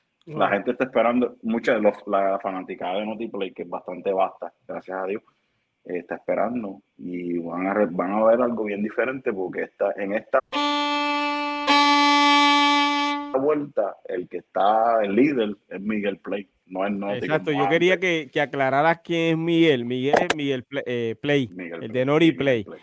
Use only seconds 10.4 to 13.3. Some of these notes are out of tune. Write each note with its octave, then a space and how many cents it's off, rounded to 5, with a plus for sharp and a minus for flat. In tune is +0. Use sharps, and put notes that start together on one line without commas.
D4 -15
D4 -30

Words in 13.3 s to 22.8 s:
vuelta el que está el líder es Miguel Play. No es no. Exacto, yo quería que, que, aclararas quién es Miguel. Miguel es Miguel eh, Play, el de Nori Play,